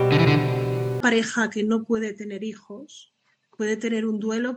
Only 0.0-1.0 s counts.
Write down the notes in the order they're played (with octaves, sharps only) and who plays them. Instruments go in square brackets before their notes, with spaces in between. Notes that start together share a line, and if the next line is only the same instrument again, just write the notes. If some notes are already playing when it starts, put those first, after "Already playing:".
Already playing: [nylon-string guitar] B2 G3 C4 G4
[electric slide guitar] D3
E3
D3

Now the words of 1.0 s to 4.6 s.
pareja que no puede tener hijos puede tener un duelo